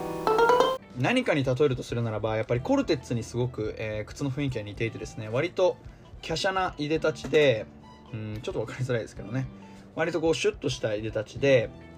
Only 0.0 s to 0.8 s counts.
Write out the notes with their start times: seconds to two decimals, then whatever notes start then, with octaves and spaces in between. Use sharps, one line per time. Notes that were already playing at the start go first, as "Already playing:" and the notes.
Already playing: E3 G3 B3 D#4 F#4
0.27 A4
0.38 A#4
0.49 B4
0.60 C5